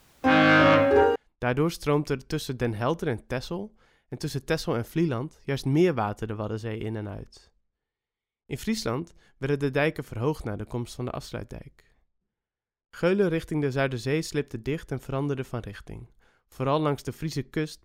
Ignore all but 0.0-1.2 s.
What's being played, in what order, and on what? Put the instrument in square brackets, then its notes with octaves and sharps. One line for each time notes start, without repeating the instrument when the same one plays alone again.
[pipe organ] G#2 D#3 G#3 D#4 [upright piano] C4
[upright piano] C#4
G#4
G4 A#4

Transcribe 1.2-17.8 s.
Daardoor stroomt er tussen Den Helder en Texel en tussen Texel en Vlieland juist meer water de Waddenzee in en uit. In Friesland werden de dijken verhoogd na de komst van de afsluitdijk. Geulen richting de Zuiderzee slipte dicht en veranderde van richting. Vooral langs de Friese kust